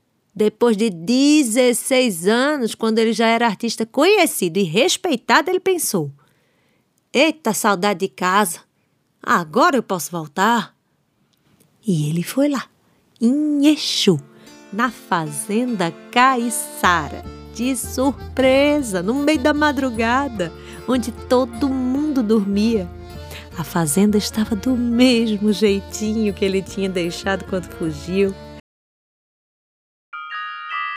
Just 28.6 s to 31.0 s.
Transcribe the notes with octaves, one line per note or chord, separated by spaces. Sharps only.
D#6 F6 D7
D#6 F#6 G#6 A#6 F7
D6 D#6 B6 E7 G7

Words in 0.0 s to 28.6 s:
Depois de 16 anos, quando ele já era artista conhecido e respeitado, ele pensou: Eita, saudade de casa! Agora eu posso voltar? E ele foi lá, em Exu, na fazenda Caiçara, de surpresa, no meio da madrugada, onde todo mundo dormia. A fazenda estava do mesmo jeitinho que ele tinha deixado quando fugiu.